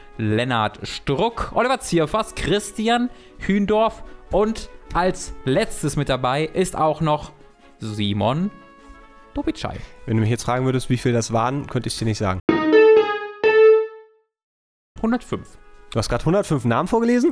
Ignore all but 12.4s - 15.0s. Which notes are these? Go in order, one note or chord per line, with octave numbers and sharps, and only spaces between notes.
D#4
A4
G#4
A4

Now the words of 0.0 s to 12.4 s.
Lennart Struck, Oliver Zierfass, Christian Hündorf und als letztes mit dabei ist auch noch Simon Dobitschei. Wenn du mich jetzt fragen würdest, wie viel das waren, könnte ich dir nicht sagen.